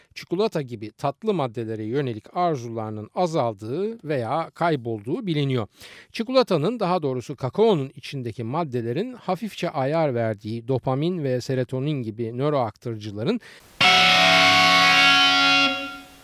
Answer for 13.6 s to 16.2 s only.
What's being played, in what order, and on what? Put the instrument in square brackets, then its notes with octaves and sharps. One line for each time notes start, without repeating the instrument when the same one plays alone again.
[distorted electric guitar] C#4 E5 [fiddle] F#5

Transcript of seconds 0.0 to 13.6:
çikolata gibi tatlı maddelere yönelik arzularının azaldığı veya kaybolduğu biliniyor. Çikolatanın daha doğrusu kakaonun içindeki maddelerin hafifçe ayar verdiği dopamin ve serotonin gibi nöroaktarıcıların